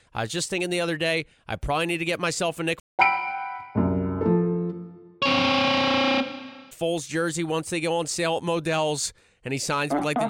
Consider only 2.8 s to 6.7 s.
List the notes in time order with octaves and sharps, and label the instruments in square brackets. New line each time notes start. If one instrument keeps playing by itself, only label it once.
[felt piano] F#5 G5 B5 E6 C#7 D7
C2 F#2
F3 A4
[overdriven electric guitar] C4 C#5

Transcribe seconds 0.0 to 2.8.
I was just thinking the other day, I probably need to get myself a Nick